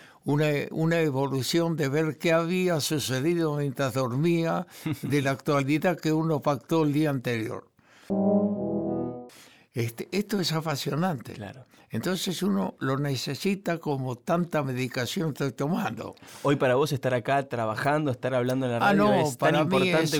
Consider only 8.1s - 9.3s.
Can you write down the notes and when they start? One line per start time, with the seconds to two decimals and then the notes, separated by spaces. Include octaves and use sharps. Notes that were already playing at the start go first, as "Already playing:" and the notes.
Already playing: G#2 G3
8.25 G#3
8.54 E2 B2 G3 G#3
8.82 B2 B3